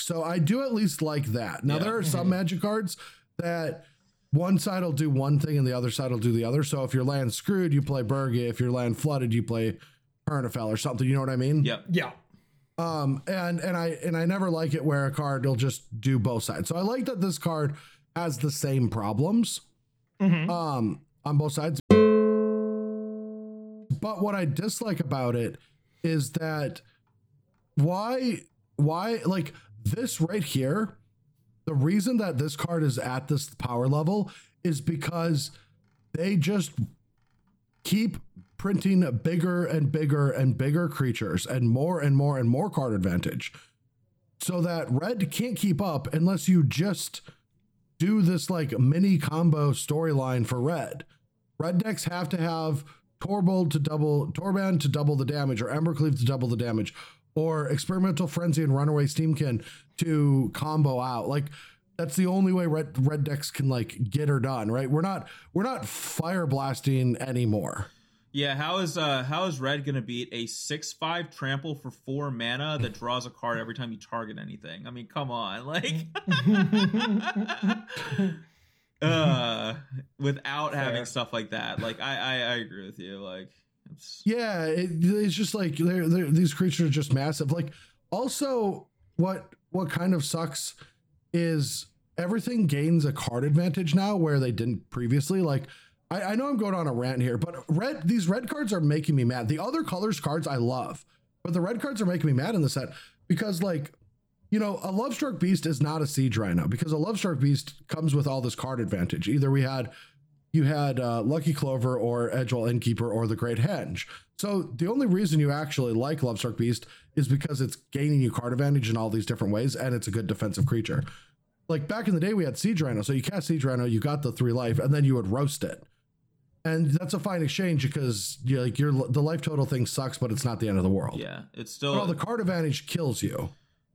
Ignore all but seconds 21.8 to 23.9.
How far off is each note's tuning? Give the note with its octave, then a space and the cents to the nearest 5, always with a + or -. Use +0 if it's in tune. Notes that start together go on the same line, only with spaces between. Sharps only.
A3 -30 C5 +5